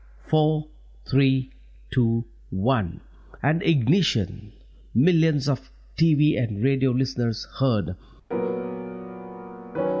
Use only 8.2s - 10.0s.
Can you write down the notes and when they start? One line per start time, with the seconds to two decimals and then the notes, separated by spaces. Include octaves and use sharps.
8.30 A#2 F#3 B3 A#4
9.75 D#3 F#3 C#4 B4